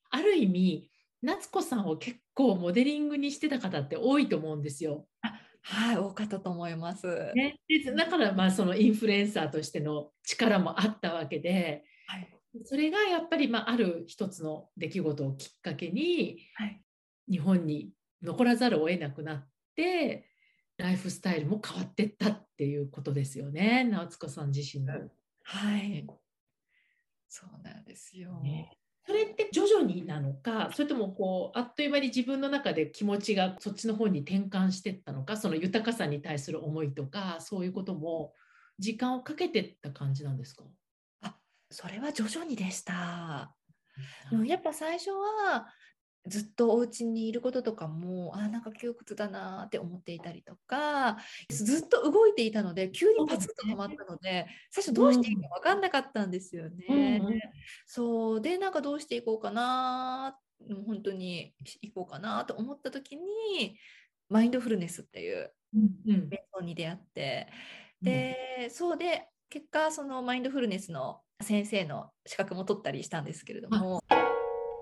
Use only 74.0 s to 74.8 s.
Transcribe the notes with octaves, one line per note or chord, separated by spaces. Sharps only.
A#4 B4 C#5 F#5 G#5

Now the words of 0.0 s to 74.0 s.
い、ある意味夏子さんを結構モデリングにしてた方って多いと思うんですよ。はい、多かったと思います。ね、でだからまあそのインフルエンサーとしての力もあったわけで、はい、それがやっぱりまあある一つの出来事をきっかけに、はい、日本に残らざるを得なくなっってライフスタイルも変わってったっていうことですよね直津子さん自身の。はい。そうなんですよ。ねそれって徐々になのか、それともこうあっという間に自分の中で気持ちがそっちの方に転換していったのか、その豊かさに対する思いとか、そういうことも時間をかけてった感じなんですか？あそれは徐々にでした。やっぱ最初はずっとお家にいることとかもあなんか窮屈だなって思っていたりとかずっと動いていたので急にパツッと止まったので最初どうしていいか分かんなかったんですよね。うんうんそう。でなんかどうしていこうかなもう本当に行こうかなと思った時にマインドフルネスっていううん瞑想に出会って。で、そうで結果そのマインドフルネスの先生の資格も取ったりしたんですけれどあも。